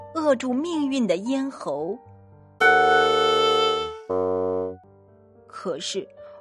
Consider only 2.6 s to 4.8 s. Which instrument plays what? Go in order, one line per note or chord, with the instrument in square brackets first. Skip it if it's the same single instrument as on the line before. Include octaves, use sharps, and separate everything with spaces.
[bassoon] D#2 [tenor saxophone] A4 [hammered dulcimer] F#5
[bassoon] F#2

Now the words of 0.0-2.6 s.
扼住命运的咽喉，